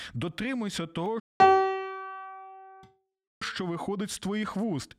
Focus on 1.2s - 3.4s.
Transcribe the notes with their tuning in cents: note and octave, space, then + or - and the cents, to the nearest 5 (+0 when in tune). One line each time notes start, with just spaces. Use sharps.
G4 -40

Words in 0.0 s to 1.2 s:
Дотримуйся того,